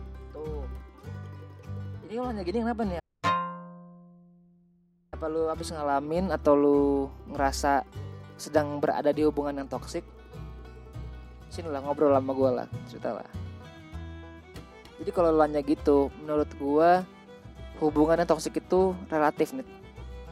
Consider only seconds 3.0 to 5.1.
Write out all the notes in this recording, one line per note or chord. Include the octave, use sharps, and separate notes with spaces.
F3 F4 C5 D#5 A#5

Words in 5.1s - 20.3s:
Apa lu habis ngalamin atau lu ngerasa sedang berada di hubungan yang toksik sini lah ngobrol sama gua lah cerita lah jadi kalau lu nanya gitu menurut gua hubungan yang toksik itu relatif nih.